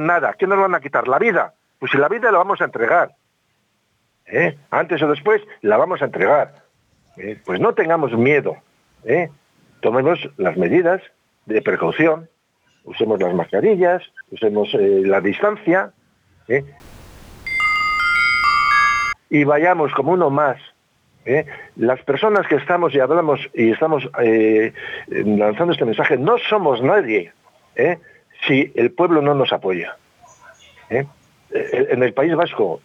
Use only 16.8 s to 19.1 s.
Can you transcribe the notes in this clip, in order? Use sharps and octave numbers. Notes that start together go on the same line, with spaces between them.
C7
D#6
D#6
F6
C#7
D6
G#6
D#6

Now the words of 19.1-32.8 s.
y vayamos como uno más. Las personas que estamos y hablamos y estamos lanzando este mensaje no somos nadie si el pueblo no nos apoya. En el País Vasco,